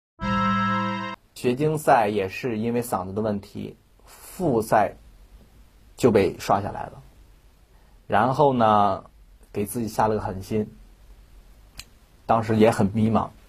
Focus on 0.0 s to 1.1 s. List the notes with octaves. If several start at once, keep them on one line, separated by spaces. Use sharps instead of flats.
A2 G3 E4 C5 A#5